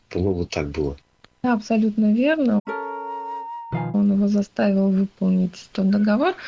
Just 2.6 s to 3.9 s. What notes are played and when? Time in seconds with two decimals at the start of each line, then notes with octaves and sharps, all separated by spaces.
2.67 C#4 A4 A#4 A#5
3.72 B2 D#3 F3 B4 F5 G#5